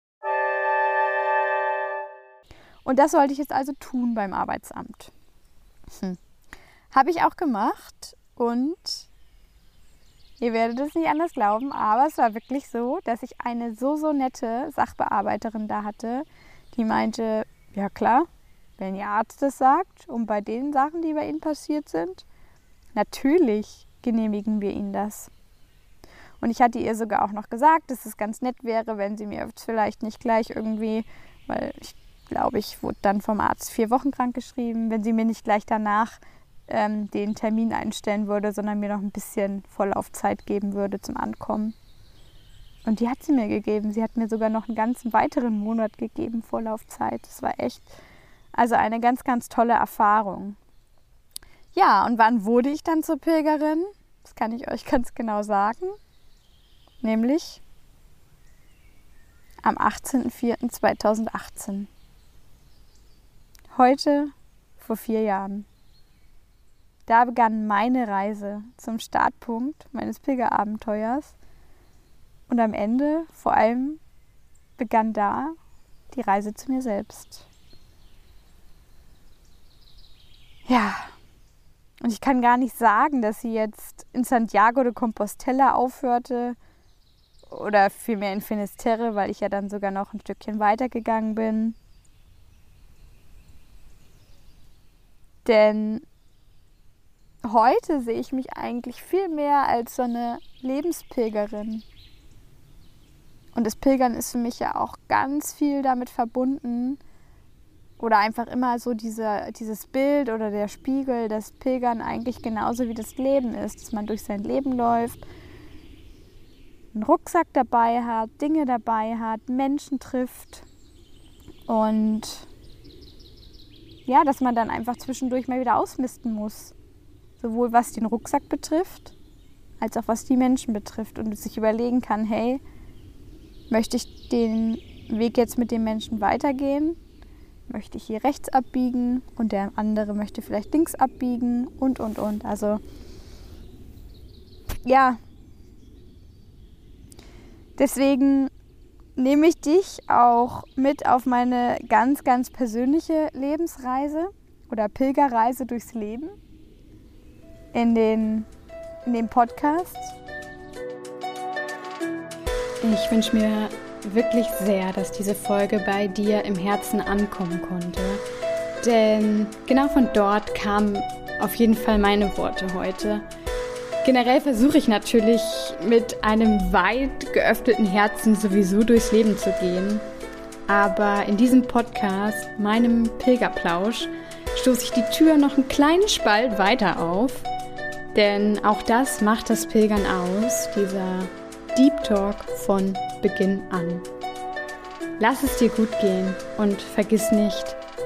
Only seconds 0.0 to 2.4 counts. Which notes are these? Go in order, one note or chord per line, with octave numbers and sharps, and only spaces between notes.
G4 C5 D5 D#5 A5